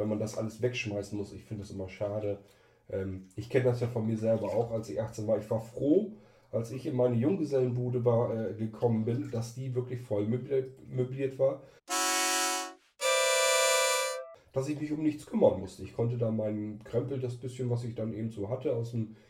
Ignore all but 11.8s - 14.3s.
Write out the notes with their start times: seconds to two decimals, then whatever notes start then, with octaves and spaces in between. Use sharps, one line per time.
11.90 C#4 E4 F#4
13.02 B4 C5 D5 E5 D6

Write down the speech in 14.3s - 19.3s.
dass ich mich um nichts kümmern musste. Ich konnte da meinen Krempel, das bisschen, was ich dann eben so hatte, aus dem